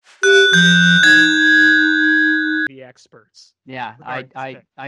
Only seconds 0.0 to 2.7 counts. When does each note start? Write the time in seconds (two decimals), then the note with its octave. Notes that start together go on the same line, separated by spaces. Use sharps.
0.23 G4 F#6
0.53 F3 G6
1.03 D#4 G#6